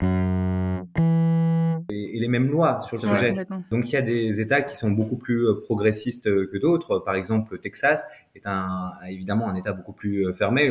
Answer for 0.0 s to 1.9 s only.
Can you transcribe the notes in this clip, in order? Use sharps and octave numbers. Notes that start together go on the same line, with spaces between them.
F#2
E3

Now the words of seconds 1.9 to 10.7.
et les mêmes lois sur le Ouais, sujet. Donc il y a des États qui sont beaucoup plus euh, progressistes euh, que d'autres. Par exemple, le Texas est un, évidemment un État beaucoup plus euh, fermé.